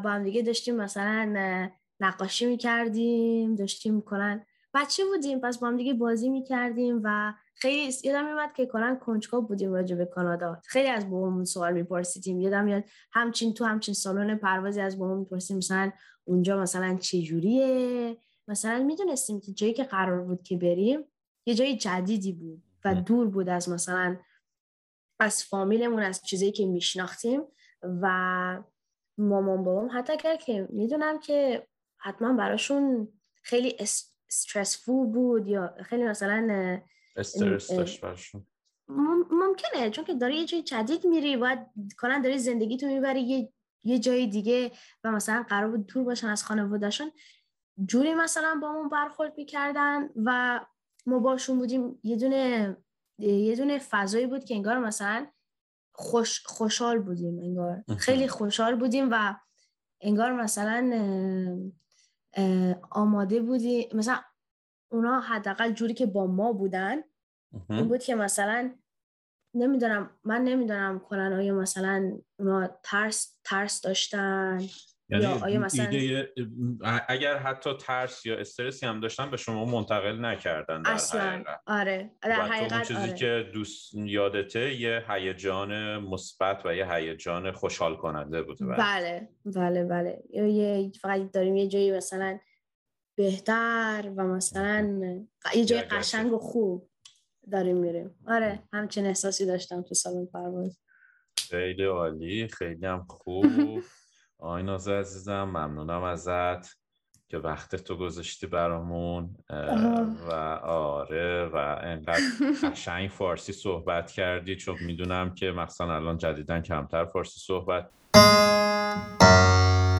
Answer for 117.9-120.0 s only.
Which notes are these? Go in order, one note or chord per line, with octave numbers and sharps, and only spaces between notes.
G#3
F#2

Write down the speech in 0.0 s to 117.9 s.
با هم دیگه داشتیم مثلا نقاشی می‌کردیم داشتیم کنن بچه بودیم پس با هم دیگه بازی می‌کردیم و خیلی یادم میاد که کنن کنجکاو بودیم راجع به کانادا. خیلی از بابامون سوال میپرسیدیم. یادم میاد همچین تو همچین سالن پروازی از بابام می‌پرسیم مثلا اونجا مثلا چه جوریه مثلا می‌دونستیم که جایی که قرار بود که بریم یه جای جدیدی بود و دور بود از مثلا از فامیلمون از چیزایی که میشناختیم و مامان بابام حتی اگر که می‌دونم که حتما براشون خیلی استرسفول بود یا خیلی مثلا استرس داشت براشون. ممکنه چون که داری یه جای جدید میری باید کنن داری زندگی تو می‌بری یه یه جای دیگه و مثلا قرار بود دور باشن از خانوادهشون. جوری مثلا با همون برخورد می‌کردن و ما باشون بودیم یه دونه یه دونه فضایی بود که انگار مثلا خوش خوشحال بودیم انگار خیلی خوشحال بودیم و انگار مثلا آماده بودی مثلا اونا حداقل جوری که با ما بودن این بود که مثلا نمی‌دونم من نمی‌دونم کنن آیا مثلا اونا ترس ترس داشتن یعنی یا آیا مثلا اگر حتی ترس یا استرسی هم داشتن به شما منتقل نکردن در اصلا حقیقت. آره در حقیقت چیزی آره. که دوست یادته یه هیجان مثبت و یه هیجان خوشحال کننده بوده بله بله بله یه فقط داریم یه جایی مثلا بهتر و مثلا یه جای قشنگ و خوب داریم میریم. آره همچین احساسی داشتم تو سالن پرواز. خیلی عالی خیلی هم خوب. آیناز عزیزم ممنونم ازت که وقت تو گذاشتی برامون. و آره و انقدر قشنگ فارسی صحبت کردی. چون می‌دونم که مثلا الان جدیدن کمتر فارسی صحبت